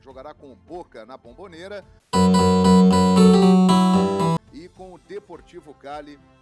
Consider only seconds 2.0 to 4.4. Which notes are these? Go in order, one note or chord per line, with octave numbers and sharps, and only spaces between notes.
F#2 B4
B4
F#2
F#2 B4
F#2 B4
F#3 A4
G4
F#3
F#3 E4
G2
E3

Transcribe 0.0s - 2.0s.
Jogará com o Boca na Bomboneira